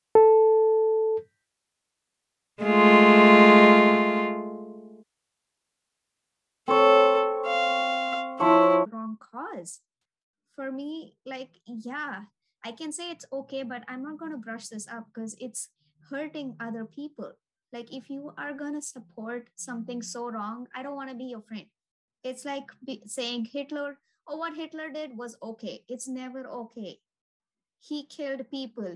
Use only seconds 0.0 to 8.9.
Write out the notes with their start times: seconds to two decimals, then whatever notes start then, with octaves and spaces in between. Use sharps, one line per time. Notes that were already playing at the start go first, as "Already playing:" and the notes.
0.15 A4
2.63 G#3 A3 F4
6.68 C4 A4 C#5
7.47 F5
8.40 F3 E4 C5 C#5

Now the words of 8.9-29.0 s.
wrong cause. For me, like, yeah, I can say it's okay, but I'm not going to brush this up because it's hurting other people. Like, if you are going to support something so wrong, I don't want to be your friend. It's like saying Hitler, oh, what Hitler did was okay. It's never okay. He killed people.